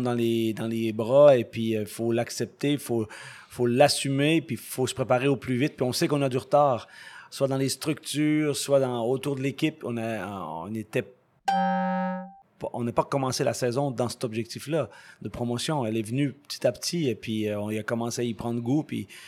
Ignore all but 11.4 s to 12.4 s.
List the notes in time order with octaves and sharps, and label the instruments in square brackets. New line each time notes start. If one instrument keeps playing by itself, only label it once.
[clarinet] F#3 [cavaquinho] G5